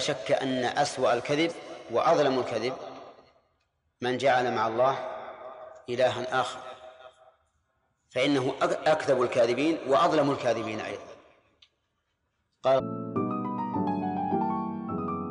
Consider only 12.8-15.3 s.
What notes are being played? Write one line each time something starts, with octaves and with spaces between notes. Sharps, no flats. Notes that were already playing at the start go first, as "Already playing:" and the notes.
Already playing: A#2 F3 A3 C#4 E6
B2 G3 B3 D#4 D6
D#6
B5
A#5
G2 D3 F#3 A3 A5
G#5
F#5
G5
E3 G3 A#3 G5
A5
C#6
F#2 C#3 E3 G#3 B3 E6
D#6
D6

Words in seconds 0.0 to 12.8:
شك أن أسوأ الكذب وأظلم الكذب من جعل مع الله إلها آخر. فإنه أكذب الكاذبين وأظلم الكاذبين أيضا. قال